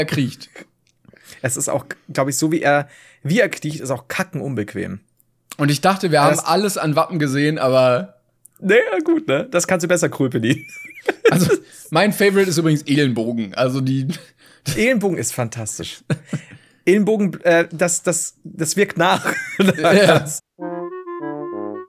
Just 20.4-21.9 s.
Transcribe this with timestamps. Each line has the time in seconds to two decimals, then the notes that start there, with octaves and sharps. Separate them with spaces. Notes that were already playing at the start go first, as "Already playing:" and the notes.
20.60 F3 D#4
20.70 E4
20.80 F4
20.90 F#4
21.06 F4
21.21 D3 E4
21.36 F4
21.52 G#2
21.73 F#4